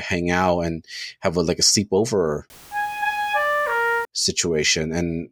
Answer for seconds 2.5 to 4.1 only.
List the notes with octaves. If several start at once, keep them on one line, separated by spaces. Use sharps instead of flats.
G#5
G#5
D5
A#4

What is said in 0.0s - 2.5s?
hang out and have a, like a sleepover